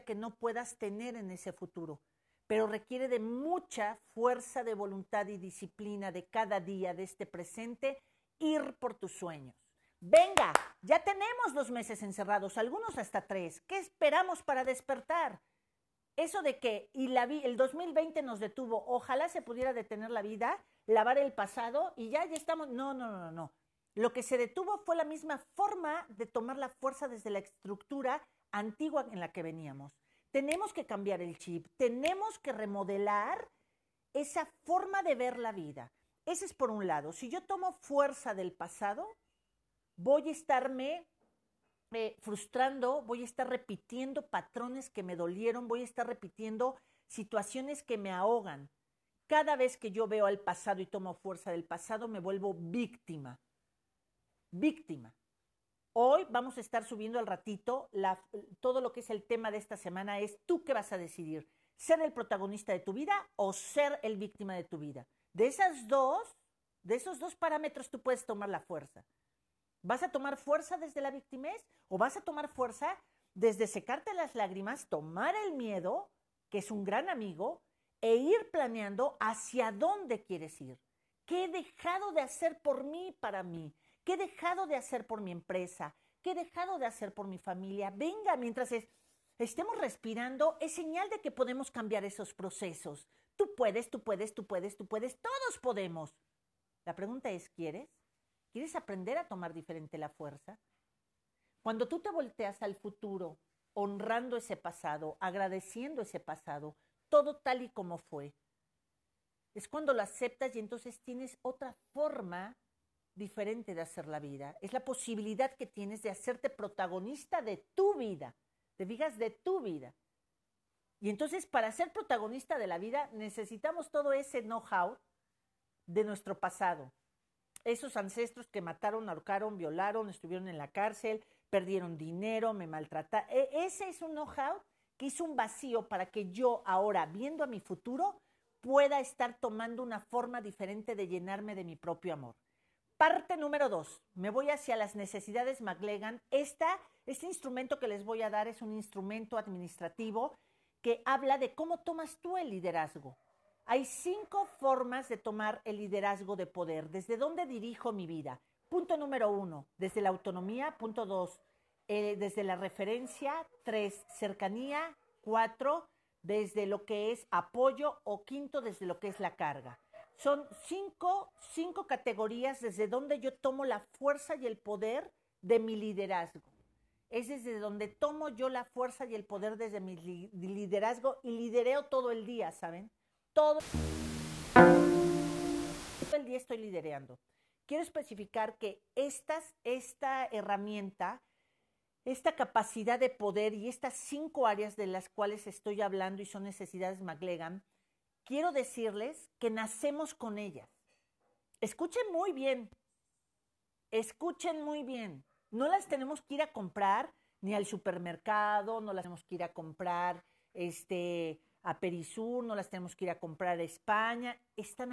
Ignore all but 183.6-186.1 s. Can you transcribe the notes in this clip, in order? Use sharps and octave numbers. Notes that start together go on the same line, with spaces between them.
D#2
E3 F3 B3 D4 F4